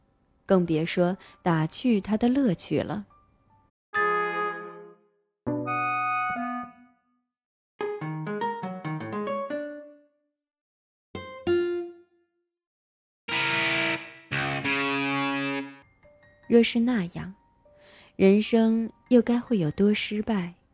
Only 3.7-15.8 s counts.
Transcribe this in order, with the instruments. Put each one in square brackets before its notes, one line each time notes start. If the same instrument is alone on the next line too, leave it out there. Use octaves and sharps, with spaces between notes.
[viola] F3 G#3 [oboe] G#4 [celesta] D#6 A6
[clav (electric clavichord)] B2 D4
[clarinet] F#5 [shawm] D#6
[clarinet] B3 [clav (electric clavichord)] F5
[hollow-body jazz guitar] G#4
D#3
G#3
A#4
F#3
D#3
A2
G#3
C#5
D4
[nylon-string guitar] C5
F4
[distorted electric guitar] E4 A#4
C#2
C#3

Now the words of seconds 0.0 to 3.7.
更别说打趣他的乐趣了。